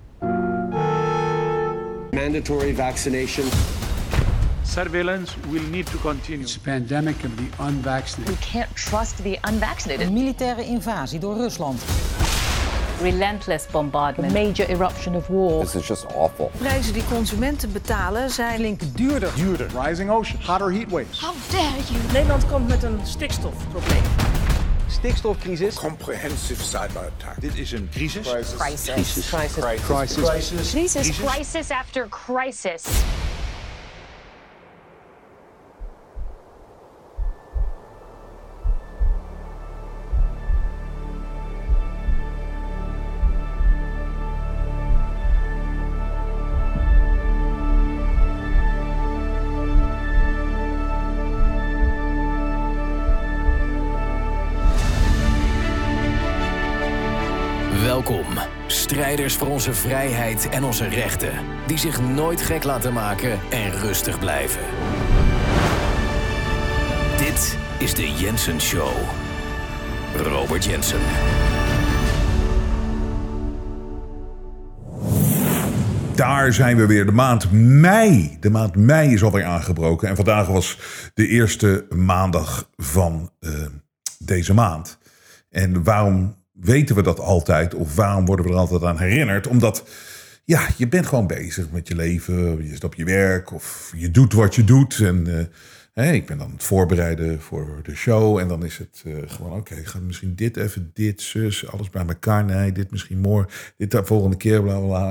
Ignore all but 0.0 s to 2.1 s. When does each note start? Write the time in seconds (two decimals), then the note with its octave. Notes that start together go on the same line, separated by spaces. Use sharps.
0.22 F#2 A#2 F5
0.74 D#3 A4 G#5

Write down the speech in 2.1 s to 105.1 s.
Mandatory vaccination. Surveillance will need to continue. It's a pandemic of the unvaccinated. We can't trust the unvaccinated. Een militaire invasie door Rusland. Relentless bombardment. A major eruption of war. This is just awful. Prijzen die consumenten betalen zijn Flink duurder. Duurder. Rising ocean. Hotter heat waves. How dare you? Nederland komt met een stikstofprobleem. Stikstofcrisis. Comprehensive cyberattack. Dit is een crisis. Crisis. Crisis. Crisis. Crisis. Crisis after crisis. Welkom, strijders voor onze vrijheid en onze rechten, die zich nooit gek laten maken en rustig blijven. Dit is de Jensen Show. Robert Jensen. Daar zijn we weer. De maand mei. De maand mei is alweer aangebroken. En vandaag was de eerste maandag van eh, deze maand. En waarom weten we dat altijd? Of waarom worden we er altijd aan herinnerd? Omdat ja, je bent gewoon bezig met je leven. Je zit op je werk of je doet wat je doet. En eh, ik ben dan het voorbereiden voor de show. En dan is het eh, gewoon, oké, ga misschien dit even, dit, zus, alles bij elkaar. Nee, dit misschien morgen, dit de volgende keer, bla bla.